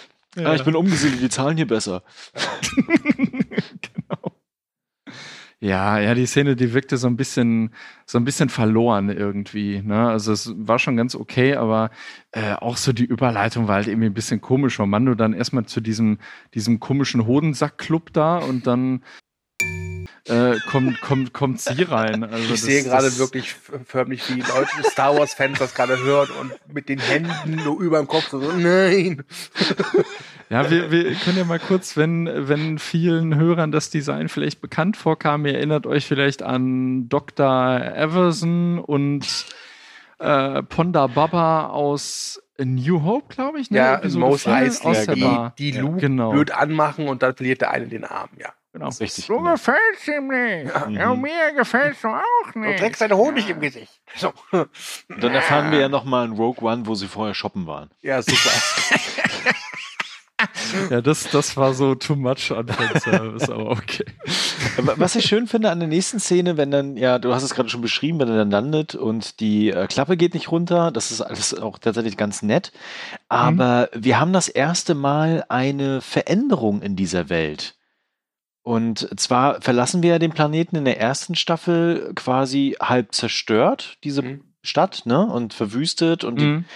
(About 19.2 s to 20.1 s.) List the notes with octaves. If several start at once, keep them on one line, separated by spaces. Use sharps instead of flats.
F#2 E3 A6 D7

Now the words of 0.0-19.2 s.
Ja. Ah, ich bin umgesiedelt, die zahlen hier besser. genau. Ja, ja, die Szene, die wirkte so ein bisschen, so ein bisschen verloren irgendwie. Ne? Also es war schon ganz okay, aber äh, auch so die Überleitung war halt irgendwie ein bisschen komisch. Weil Mando dann erstmal zu diesem, diesem komischen Hodensack-Club da und dann